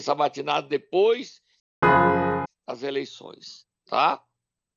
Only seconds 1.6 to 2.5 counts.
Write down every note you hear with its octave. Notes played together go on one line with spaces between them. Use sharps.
F#1 F3 G#4 B5 D#6 F#6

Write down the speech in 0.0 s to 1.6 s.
sabatinados depois